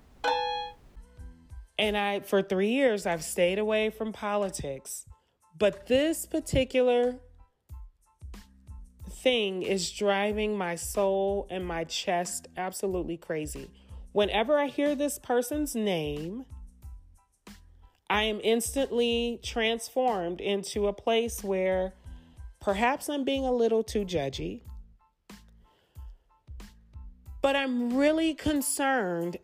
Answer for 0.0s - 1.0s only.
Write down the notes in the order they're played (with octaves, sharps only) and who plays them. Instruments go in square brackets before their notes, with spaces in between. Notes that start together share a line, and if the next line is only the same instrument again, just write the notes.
[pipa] B4 A5 [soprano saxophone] G#5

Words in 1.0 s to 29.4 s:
And I, for three years, I've stayed away from politics. But this particular thing is driving my soul and my chest absolutely crazy. Whenever I hear this person's name, I am instantly transformed into a place where perhaps I'm being a little too judgy. But I'm really concerned